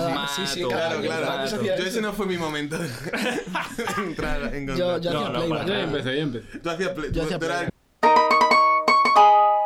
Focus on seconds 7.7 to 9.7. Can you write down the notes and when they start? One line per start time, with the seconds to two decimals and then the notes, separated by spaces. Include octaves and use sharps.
8.03 D#4 A#4 D#5 A#5
8.16 B5
8.31 C#6
8.41 B5
8.51 C#6
8.88 C#6
9.05 C#6
9.16 G#4 D#5 B5